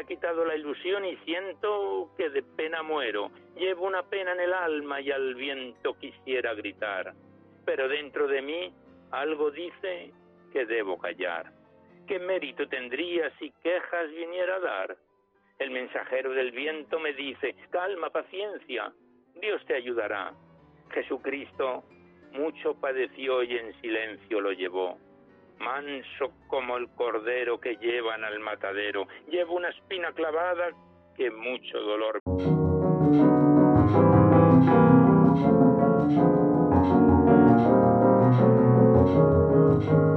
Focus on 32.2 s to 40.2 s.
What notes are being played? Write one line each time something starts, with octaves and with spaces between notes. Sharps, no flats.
F#2
D#3 F#3
F#2
D#3 F#3
D3
F#3 B3 D#4
D3
F#3 B3 D#4
G#2
E3 G3 C4 E4
G#2
E3 G3 C4 E4
C3
E3 G3 A#3
C3
E3 G3 A#3
C#3
F3 A3 C#4
C#3
F3 A3 C#4
D3
F3 G#3 B3
D3
F3 G#3 B3
F#2
D3 F#3 A#3
F#2
D3 F#3 A#3
A#2
G3 C4 D#4
A#2
G3 C4 D#4
B2
F#3 A3 C4
B2
F#3 A3 C4
F#2
D#3 G#3 C#4
F#2
D#3 G#3 C#4
G#2
D#3 G#3 C#4